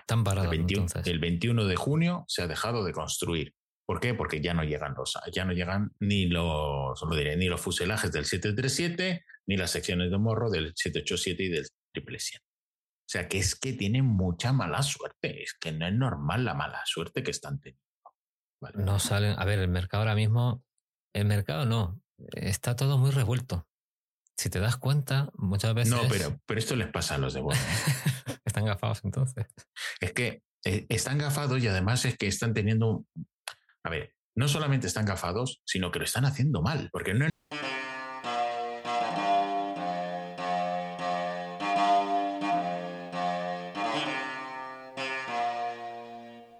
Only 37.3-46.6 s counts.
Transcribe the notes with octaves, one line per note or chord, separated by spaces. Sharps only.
D3
C3
A#2
A#2
A2
F2
G2
F2
F2
F2
G2
G2
G2
F2
F2
G2
A2
D3
C3
C3
A#2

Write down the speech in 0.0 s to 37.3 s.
Tan parado, el, 21, el 21 de junio se ha dejado de construir. ¿Por qué? Porque ya no llegan los, ya no llegan ni los, lo diré, ni los fuselajes del 737, ni las secciones de morro del 787 y del 777. O sea que es que tienen mucha mala suerte. Es que no es normal la mala suerte que están teniendo. No salen. A ver, el mercado ahora mismo, el mercado no. Está todo muy revuelto si te das cuenta, muchas veces. No, pero, pero esto les pasa a los de Boeing. están gafados entonces. Es que eh, están gafados y además es que están teniendo. A ver, no solamente están gafados, sino que lo están haciendo mal, porque no es